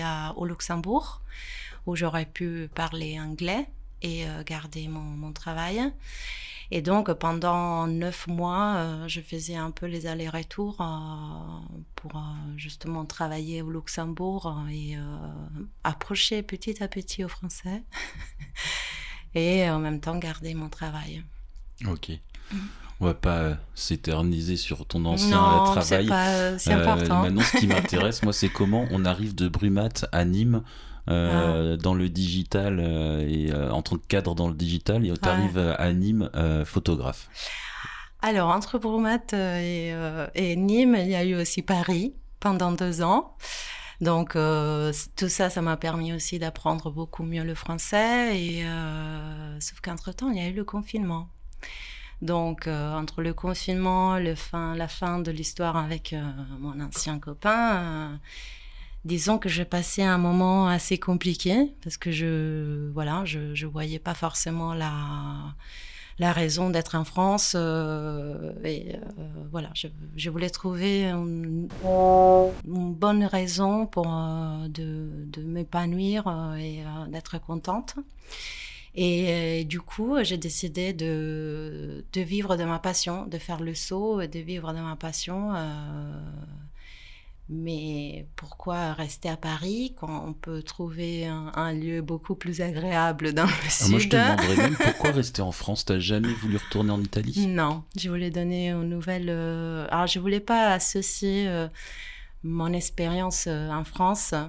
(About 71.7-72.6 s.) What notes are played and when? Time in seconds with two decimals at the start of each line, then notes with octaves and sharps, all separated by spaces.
71.83 F#3